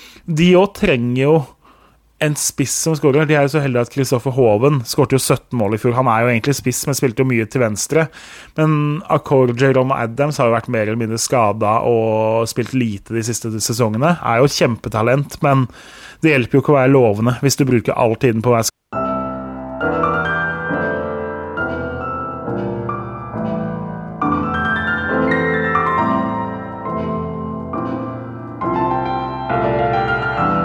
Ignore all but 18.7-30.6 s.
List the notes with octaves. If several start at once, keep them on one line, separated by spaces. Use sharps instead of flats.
C2 C3 G3 E6
E2 E3 A#3 D4 F6
E6
D6
F6
G6
F2 D3 A3 D4
E1 E2 C3 E3 F6
E6
C2 A#2 G3 A#3 D4
D6
A1 A2 E3 G3
F1 E2 D3 D6
D6
E6
G6
G6
A6
F6
G6
F2 E3 A3 C4
C7
A#6
A6
E6
D6
C6
A1 A2 G3 C4 E4 A#5
F1 E2 C3 E3 A3 C6
A#1 A#2 F3 C4 E4 D6
C2 C3 F3 C4 E4 C6
A5
G5
G5
C2 A#2 A3 F5
D5
F5
G5
F6
F6
E2 E3 G3 D4 E6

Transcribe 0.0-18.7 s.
De òg trenger jo en spiss som skårer. De er jo så heldige at Kristoffer Hoven skåret jo 17 mål i fjor. Han er jo egentlig spiss, men spilte jo mye til venstre. Men Accord Jerome Adams har jo vært mer eller mindre skada og spilt lite de siste sesongene. Er jo kjempetalent, men det hjelper jo ikke å være lovende hvis du bruker all tiden på å være